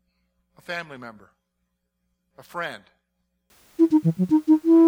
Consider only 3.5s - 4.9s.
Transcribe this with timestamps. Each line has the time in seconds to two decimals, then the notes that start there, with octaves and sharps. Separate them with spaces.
3.79 E4
3.91 D#4
4.04 E3
4.18 F#3
4.30 D#4
4.48 D#4
4.65 E4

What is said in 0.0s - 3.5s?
a family member, a friend,